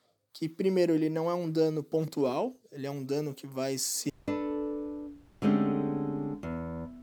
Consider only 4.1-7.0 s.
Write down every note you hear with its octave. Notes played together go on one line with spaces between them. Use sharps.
D4 A4 B4
D3 G#3 A3 C4 C#4 G4
E2